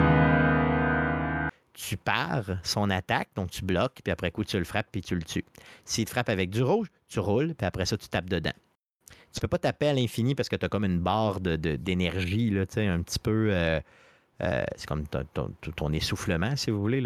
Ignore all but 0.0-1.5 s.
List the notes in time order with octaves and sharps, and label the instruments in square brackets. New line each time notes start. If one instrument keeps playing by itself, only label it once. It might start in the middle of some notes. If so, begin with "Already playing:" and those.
Already playing: [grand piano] D#2 C#3 E3 G#3 B3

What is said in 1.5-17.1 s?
tu pars son attaque, donc tu bloques, puis après coup, tu le frappes, puis tu le tues. S'il te frappe avec du rouge, tu roules, puis après ça, tu tapes dedans. Tu peux pas taper à l'infini parce que tu as comme une barre d'énergie, de, de, un petit peu. Euh, euh, c'est comme ton, essoufflement, si vous voulez.